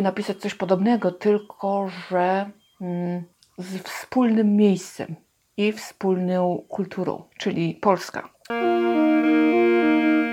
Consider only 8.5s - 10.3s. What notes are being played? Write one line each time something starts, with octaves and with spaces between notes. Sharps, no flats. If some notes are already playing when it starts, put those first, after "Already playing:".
Already playing: A#3
F#4
F4
D#4
A#3 D#4
F4
D#4
D#4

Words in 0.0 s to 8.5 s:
napisać coś podobnego, tylko że mm, z wspólnym miejscem i wspólną kulturą, czyli Polska.